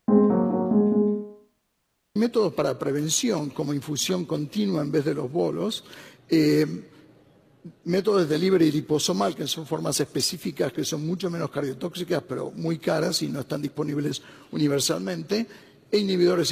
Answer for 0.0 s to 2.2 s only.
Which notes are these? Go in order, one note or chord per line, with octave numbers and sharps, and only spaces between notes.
G#3 C4
F#3 A#3
F#3 A#3
G#3
G#3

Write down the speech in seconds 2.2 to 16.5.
métodos para prevención, como infusión continua en vez de los bolos, eh, métodos de delivery liposomal, que son formas específicas que son mucho menos cardiotóxicas, pero muy caras y no están disponibles universalmente, e inhibidores